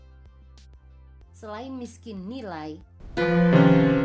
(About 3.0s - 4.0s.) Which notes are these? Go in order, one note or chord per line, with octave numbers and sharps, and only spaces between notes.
F3 F4 B4
C3 D#3 C#4 C5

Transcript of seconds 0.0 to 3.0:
Selain miskin nilai,